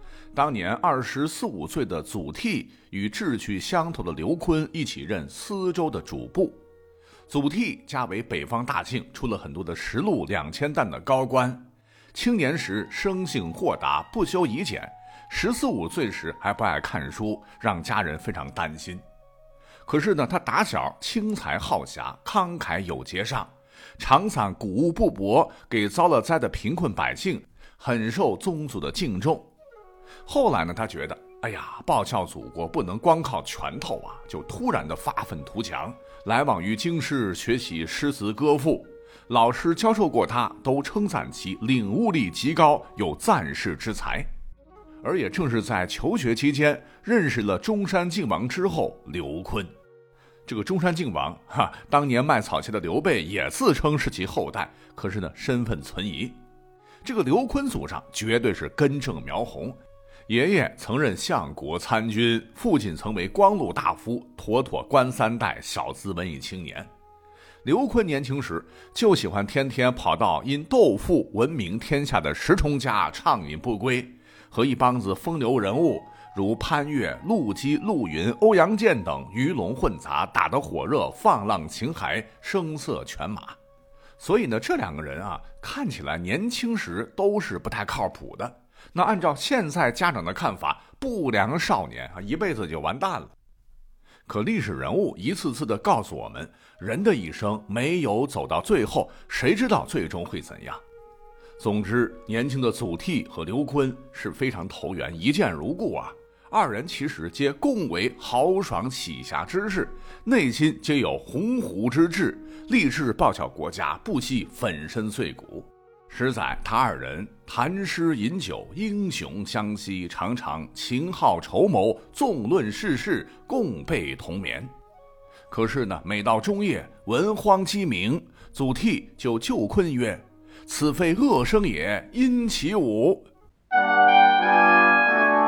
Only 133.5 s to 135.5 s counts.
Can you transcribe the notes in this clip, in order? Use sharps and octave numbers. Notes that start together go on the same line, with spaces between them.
G3 A#3 D4 F#5
G5
G3 B3 D4 F4 G#5
A3 D4 F#4